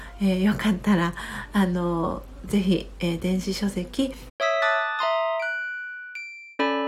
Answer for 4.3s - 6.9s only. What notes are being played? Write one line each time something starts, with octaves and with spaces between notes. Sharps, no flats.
C#5 E5 D#6 E6 B6
A5 D6 D#6 F#6 A6
E5 A#5 C6 D#6
F#6 D7
D7
C#4 A4 D5 B5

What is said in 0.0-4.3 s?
えー、よかったらあのぜひ、えー、電子書籍